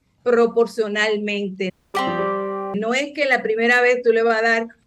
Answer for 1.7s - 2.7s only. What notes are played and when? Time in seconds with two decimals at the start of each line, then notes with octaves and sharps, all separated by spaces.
1.94 G3 C4 G4 D5
2.07 F3
2.19 G3